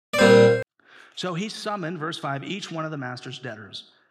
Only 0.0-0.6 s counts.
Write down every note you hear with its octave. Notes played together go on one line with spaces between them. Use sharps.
D5
A#2 G3 C4 C5